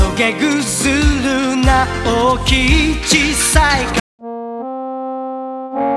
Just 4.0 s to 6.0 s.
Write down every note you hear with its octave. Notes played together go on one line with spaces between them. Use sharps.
A#3
C4
A#3 C#4